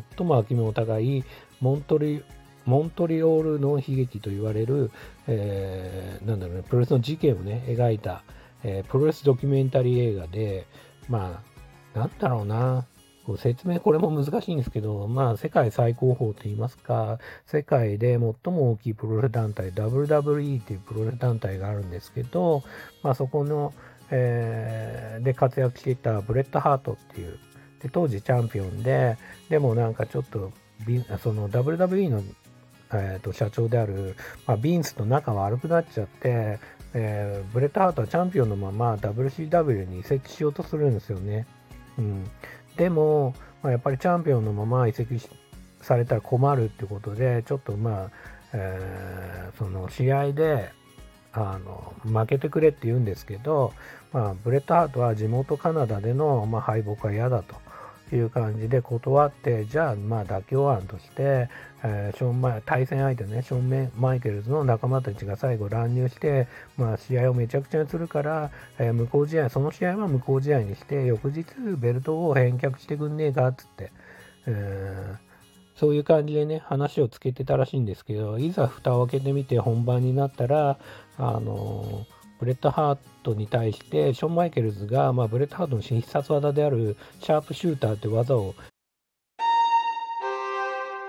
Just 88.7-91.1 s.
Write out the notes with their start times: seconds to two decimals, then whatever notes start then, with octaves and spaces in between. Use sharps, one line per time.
89.39 A#5
90.21 G4 C5